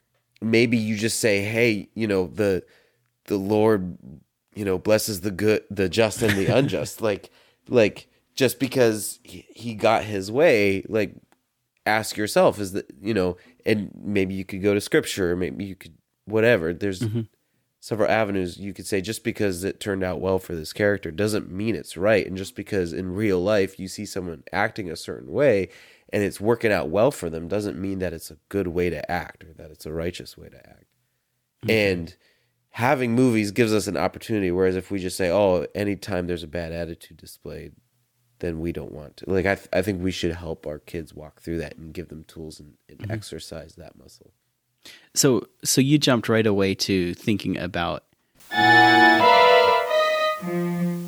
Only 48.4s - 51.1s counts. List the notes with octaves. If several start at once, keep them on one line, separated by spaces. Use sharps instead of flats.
A#2 E4 F#5 G#5 A6
A#4 B4 D5 E5 F5 B5
D#5 B6
F3